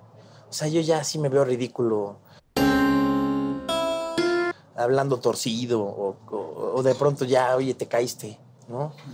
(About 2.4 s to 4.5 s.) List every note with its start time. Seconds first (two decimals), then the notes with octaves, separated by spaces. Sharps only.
2.57 C#2 C4 A#5
3.69 E4
4.18 F4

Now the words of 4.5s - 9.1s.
hablando torcido o, o- o de pronto ya, oye, te caíste, ¿no?